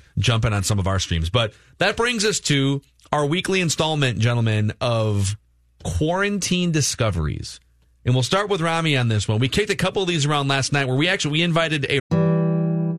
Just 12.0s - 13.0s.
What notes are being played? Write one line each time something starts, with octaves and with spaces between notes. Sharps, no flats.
E3 G3